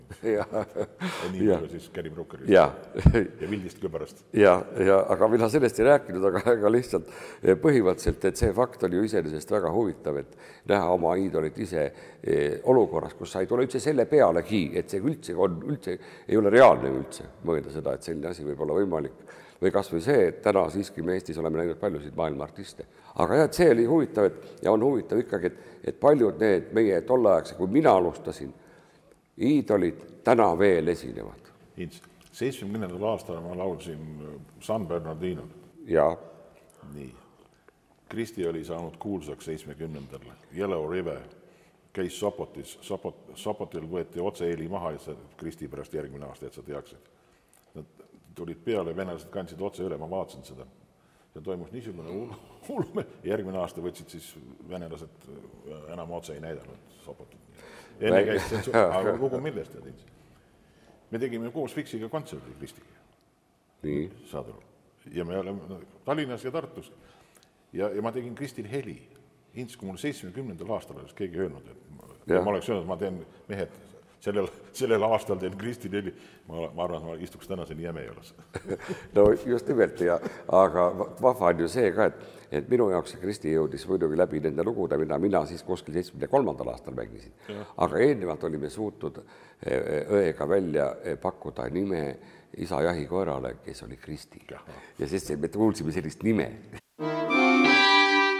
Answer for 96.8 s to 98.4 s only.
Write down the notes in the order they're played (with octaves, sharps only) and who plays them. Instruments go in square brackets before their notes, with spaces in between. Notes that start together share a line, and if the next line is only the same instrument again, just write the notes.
[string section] D#3 E4
[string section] C4 F4 F#4 [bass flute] D4 [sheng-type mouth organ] D6
[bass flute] D4 [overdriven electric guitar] G4 [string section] B5 G6 G#6